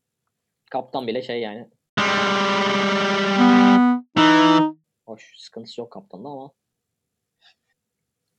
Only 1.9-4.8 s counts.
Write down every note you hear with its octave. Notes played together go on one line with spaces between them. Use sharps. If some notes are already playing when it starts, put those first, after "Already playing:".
G3 G#3
B3
E3 D#4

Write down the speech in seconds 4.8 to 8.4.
Hoş sıkıntısı yok kaptanda ama.